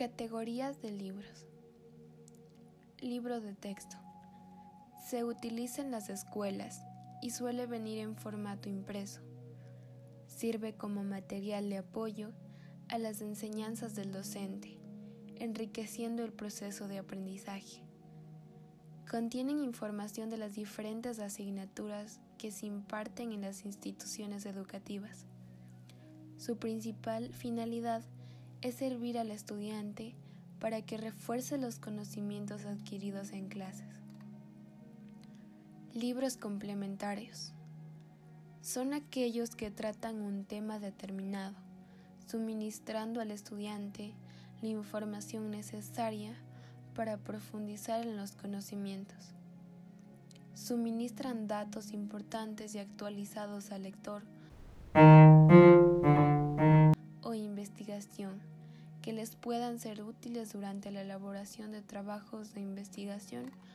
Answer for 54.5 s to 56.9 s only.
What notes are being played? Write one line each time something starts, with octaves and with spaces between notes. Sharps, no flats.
D#3
F3
D3
D#3